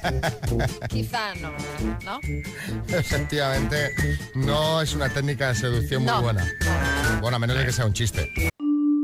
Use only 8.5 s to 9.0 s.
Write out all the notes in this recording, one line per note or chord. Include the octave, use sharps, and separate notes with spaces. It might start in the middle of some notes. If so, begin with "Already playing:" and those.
D4